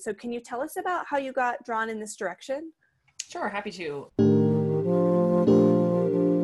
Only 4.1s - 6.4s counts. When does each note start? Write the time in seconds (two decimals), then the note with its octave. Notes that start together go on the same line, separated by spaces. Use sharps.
4.18 A2 D#3 A3 D4 G4
4.83 F3
5.47 A#2 F3 A3 D4 G4 A#4
6.11 F3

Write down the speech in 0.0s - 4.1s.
So can you tell us about how you got drawn in this direction? Sure, happy to.